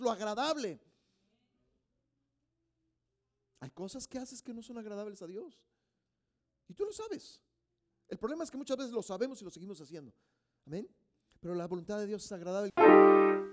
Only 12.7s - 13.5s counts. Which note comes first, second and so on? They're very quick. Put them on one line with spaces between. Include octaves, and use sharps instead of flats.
F4 A4 D#4 G3 G4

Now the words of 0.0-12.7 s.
lo agradable. Hay cosas que haces que no son agradables a Dios. Y tú lo sabes. El problema es que muchas veces lo sabemos y lo seguimos haciendo. Amén. Pero la voluntad de Dios es agradable.